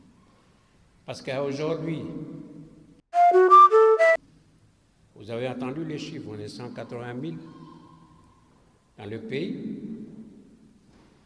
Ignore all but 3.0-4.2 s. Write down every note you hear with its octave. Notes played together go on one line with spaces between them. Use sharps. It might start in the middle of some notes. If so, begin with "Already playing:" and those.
F5
F#4
D6
A4
E5